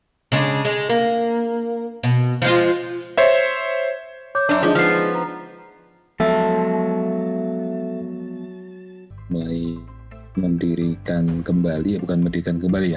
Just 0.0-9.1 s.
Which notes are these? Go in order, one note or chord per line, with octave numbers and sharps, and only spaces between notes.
C#3 G#3 D4
G#3
A#3
B2
F3 G#3 F4
C5 C#5 E5
C#5 D6 G6
F#2 D4
F3 G#3 D4 D#4
F3 B3 F6 C7
A#5
F3 F#3 G#3 B3 A4 E5 A5